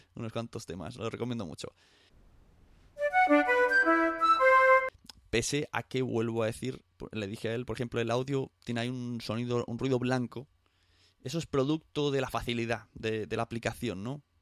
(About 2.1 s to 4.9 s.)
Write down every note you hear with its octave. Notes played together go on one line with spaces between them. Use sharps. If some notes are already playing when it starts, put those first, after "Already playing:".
D5
F#5
D4
B4
G6
E4
E6
C5